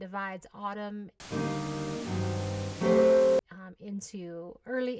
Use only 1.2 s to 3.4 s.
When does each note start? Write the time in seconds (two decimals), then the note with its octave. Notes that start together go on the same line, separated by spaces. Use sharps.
1.30 D#2 D3 G3 A#3 D#4
2.06 G2 D#3 F#3 C4
2.81 F#3 A3 C4 G4 C5